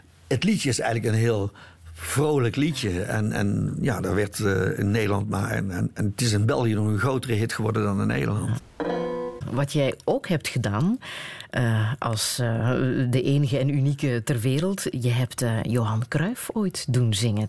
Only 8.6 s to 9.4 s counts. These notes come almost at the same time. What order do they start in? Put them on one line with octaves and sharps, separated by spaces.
D#3 F3 B3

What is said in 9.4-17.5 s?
Wat jij ook hebt gedaan, uh, als uh, de enige en unieke ter wereld. Je hebt Johan Cruijff ooit doen zingen.